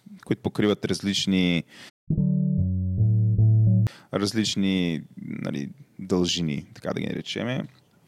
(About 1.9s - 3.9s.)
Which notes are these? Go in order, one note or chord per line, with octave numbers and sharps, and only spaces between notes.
D#3
D3 F#3
F#2
A2
A2
F#3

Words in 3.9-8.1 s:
различни нали, дължини, така да ги наречеме.